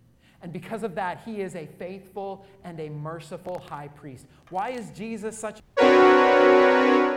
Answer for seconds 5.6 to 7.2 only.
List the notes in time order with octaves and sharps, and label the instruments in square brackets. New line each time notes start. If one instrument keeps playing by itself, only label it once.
[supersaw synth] C4 D4 F#4 A#4 B4 C#5